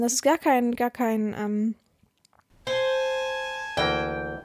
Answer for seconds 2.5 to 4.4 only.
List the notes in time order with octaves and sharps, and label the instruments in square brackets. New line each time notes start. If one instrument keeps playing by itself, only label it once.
[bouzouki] C5 [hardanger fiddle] G#5 A5
[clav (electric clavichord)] D2 E3 A#3 [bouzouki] G5